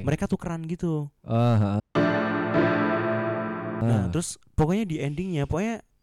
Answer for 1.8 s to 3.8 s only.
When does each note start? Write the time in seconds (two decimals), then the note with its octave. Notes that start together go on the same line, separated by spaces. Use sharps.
1.95 A#1 A2 F3 D4
2.54 A#1 A2 F3 E4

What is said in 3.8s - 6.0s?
nah terus pokoknya di endingnya pokoknya